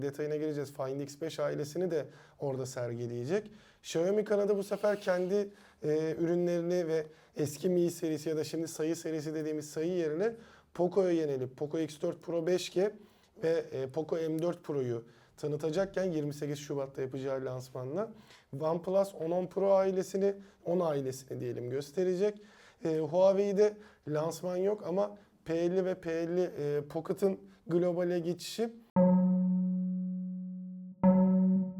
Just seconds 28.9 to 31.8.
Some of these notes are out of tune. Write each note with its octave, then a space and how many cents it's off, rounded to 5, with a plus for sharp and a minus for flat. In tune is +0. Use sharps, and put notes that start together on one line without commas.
F#3 -15
F#3 +20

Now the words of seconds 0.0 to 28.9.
Detayına gireceğiz. Find X5 ailesini de orada sergileyecek. Xiaomi kanadı bu sefer kendi e, ürünlerini ve eski Mi serisi ya da şimdi sayı serisi dediğimiz sayı yerine Poco'ya yenilip Poco X4 Pro 5G ve e, Poco M4 Pro'yu tanıtacakken 28 Şubat'ta yapacağı lansmanla OnePlus 10 Pro ailesini, 10 ailesini diyelim gösterecek. E, Huawei'de lansman yok ama P50 ve P50 e, Pocket'ın globale geçişi